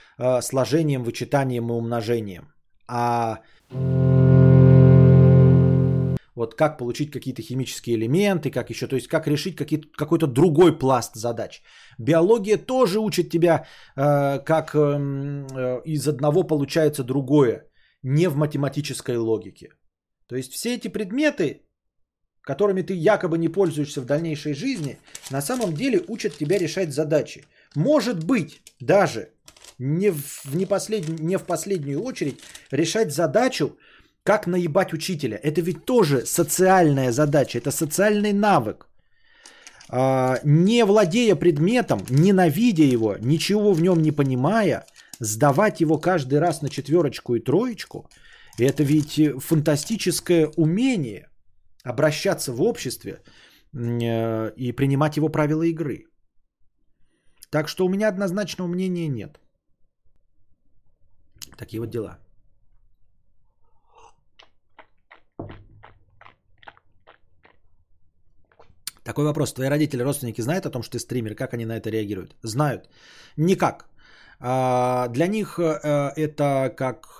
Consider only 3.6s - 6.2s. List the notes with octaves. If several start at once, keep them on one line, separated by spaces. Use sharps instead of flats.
F2 C3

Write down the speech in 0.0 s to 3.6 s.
э, сложением, вычитанием и умножением, а